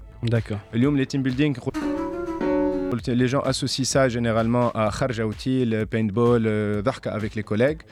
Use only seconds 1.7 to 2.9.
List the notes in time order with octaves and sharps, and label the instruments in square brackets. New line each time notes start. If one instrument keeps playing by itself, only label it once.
[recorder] D#4
[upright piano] F#3 [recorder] D4
[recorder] E4
F4
E4
[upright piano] F#3 [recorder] D4
[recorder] C#4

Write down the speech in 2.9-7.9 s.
les gens associent ça généralement à Kharja le paintball, le avec les collègues.